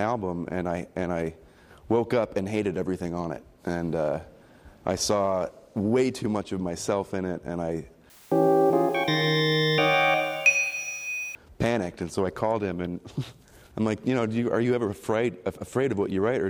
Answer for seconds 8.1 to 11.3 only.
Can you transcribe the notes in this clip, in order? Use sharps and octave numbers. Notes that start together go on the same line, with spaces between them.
E3 C#4 G4
C#4 F4 G#4
G5 C#6
D#3 C6 A6 A#6
C#5 D#5 F#5 G5 D6 F6
D#7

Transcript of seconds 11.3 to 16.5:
panicked. And so I called him, and I'm like, you know, you, are you ever afraid afraid of what you write, or